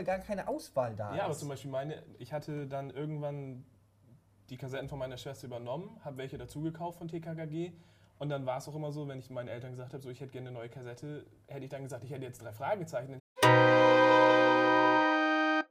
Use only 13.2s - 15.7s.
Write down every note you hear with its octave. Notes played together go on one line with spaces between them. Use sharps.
B2 D#4 B4 C5 G5 A#5 B5